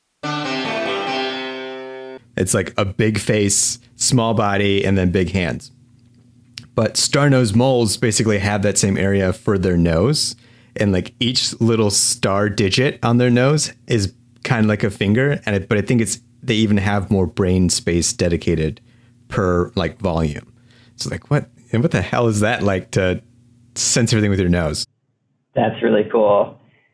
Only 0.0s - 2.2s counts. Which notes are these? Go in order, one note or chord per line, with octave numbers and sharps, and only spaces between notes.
D3 D4
C3 C4
A2 A3
G2 G3
C3 C4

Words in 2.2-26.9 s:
it's like a big face small body and then big hands but star-nosed moles basically have that same area for their nose and like each little star digit on their nose is kind of like a finger, and it, but I think it's they even have more brain space dedicated per like volume. So like what and what the hell is that like to sense everything with your nose? That's really cool.